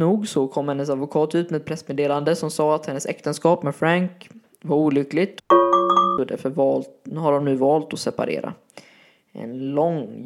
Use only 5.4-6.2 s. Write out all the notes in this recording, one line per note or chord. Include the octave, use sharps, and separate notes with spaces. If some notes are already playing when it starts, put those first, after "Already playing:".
F4 A4 C#5 C#6
D6
D#6
D6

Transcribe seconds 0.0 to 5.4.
nog så kom hennes advokat ut med ett pressmeddelande som sa att hennes äktenskap med Frank var olyckligt